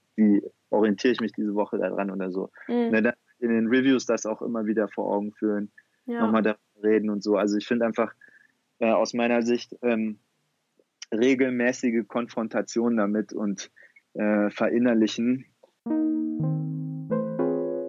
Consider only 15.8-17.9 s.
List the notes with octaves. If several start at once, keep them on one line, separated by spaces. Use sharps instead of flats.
A#3 D#4
D#3 C4
E3 A3 B4 C5
C4 F4 G#4 B4 C#5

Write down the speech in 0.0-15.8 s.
wie orientiere ich mich diese Woche daran oder so. Mhm. Ne, dann in den Reviews das auch immer wieder vor Augen führen, ja. nochmal darüber reden und so. Also ich finde einfach äh, aus meiner Sicht ähm, regelmäßige Konfrontation damit und äh, verinnerlichen